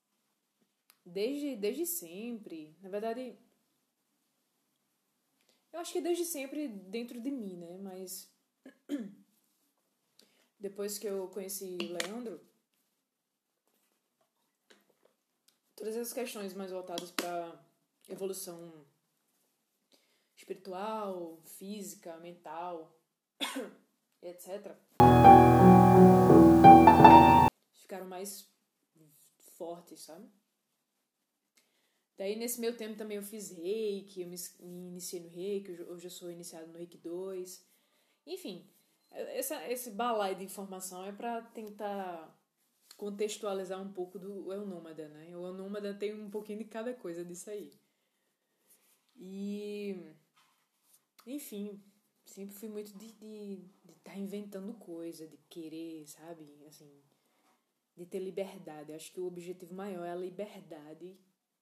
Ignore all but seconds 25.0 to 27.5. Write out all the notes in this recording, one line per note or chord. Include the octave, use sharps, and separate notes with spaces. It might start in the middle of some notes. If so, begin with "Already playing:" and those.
Already playing: E2 B2 G#5
B2 G5
F#3
F#3
E2
E2 G5
A5
E2
A5
A#5